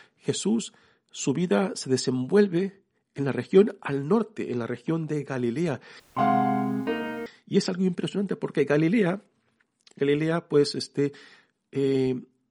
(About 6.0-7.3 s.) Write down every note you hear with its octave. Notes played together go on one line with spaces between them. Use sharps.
C3 G#3 F5 F#5 C6
A#3 D#4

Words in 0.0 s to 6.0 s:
Jesús, su vida se desenvuelve en la región al norte, en la región de Galilea.